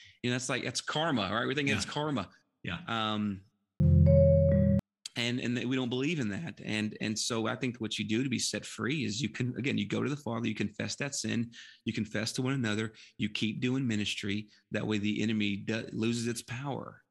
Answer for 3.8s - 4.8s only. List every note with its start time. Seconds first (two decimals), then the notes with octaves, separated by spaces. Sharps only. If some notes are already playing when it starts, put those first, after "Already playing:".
Already playing: F2 C3 D#3 G3
4.06 C#5
4.49 A#2 G3